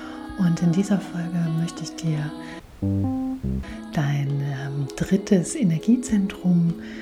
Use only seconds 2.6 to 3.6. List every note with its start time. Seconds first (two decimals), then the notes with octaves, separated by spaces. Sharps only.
2.82 G2
3.04 C4
3.44 C2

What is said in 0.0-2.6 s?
Und in dieser Folge möchte ich dir